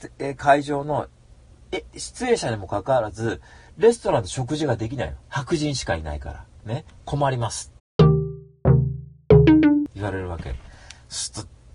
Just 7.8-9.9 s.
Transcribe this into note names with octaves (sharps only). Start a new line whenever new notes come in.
D2 C3 D#3 G4
D2 C3 D#3
D2 C3 D#3 G#4
D#4
D4